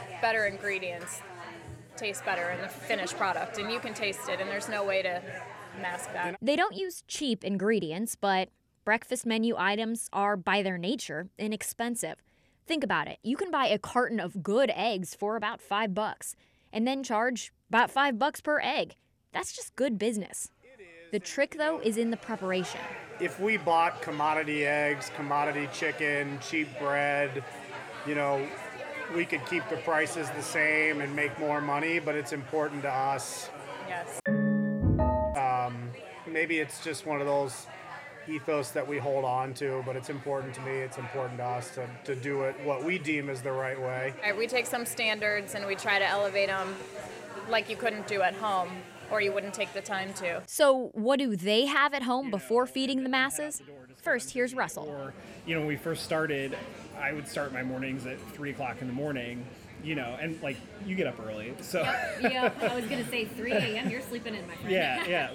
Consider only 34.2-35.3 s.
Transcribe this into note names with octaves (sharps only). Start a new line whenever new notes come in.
D3 G#3 C#5 A6
A#1 F2 G#2 D3 F3 B3
D2 D#5 A5